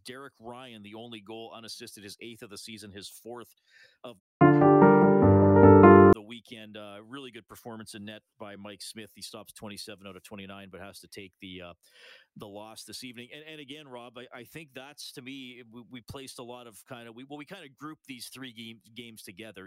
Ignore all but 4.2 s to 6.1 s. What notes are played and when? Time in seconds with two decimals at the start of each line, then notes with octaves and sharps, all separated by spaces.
4.41 D3 F4
4.61 D4 G4
4.81 G3 A#4
5.02 G3
5.22 G2
5.42 D4
5.56 A#4
5.63 G2 A4
5.83 G3 F4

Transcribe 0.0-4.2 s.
Derek Ryan, the only goal unassisted, his eighth of the season, his fourth of